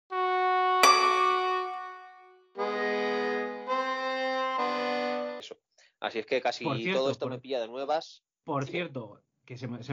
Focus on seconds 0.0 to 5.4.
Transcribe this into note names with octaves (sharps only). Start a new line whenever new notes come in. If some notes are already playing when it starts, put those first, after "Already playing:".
F#4
D6
G#3 B3 D#5
C4 C5
B3 D4